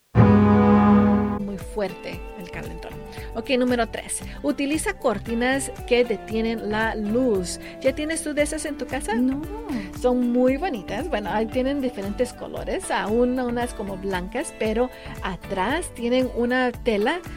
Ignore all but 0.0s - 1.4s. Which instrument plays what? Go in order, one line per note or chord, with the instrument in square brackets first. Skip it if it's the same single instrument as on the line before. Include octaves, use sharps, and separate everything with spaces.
[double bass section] C#2 G2 B2 G#3 B3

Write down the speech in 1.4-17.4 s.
muy fuerte el calentón. Ok, número 3. Utiliza cortinas que detienen la luz. ¿Ya tienes tú de esas en tu casa? No. Son muy bonitas. Bueno, ahí tienen diferentes colores. Aún unas como blancas, pero atrás tienen una tela